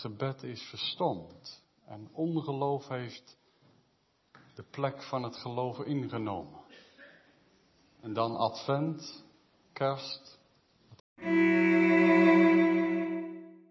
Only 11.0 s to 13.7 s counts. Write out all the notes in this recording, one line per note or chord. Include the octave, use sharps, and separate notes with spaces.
F#3 E4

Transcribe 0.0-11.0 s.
gebed is verstomd. En ongeloof heeft de plek van het geloven ingenomen. En dan advent, kerst, wat